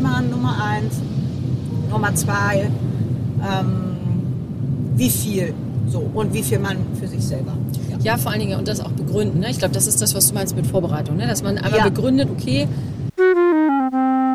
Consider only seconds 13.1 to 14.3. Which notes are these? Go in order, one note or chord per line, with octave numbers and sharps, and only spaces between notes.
F#4
F4
D#4
C#4
C4
C4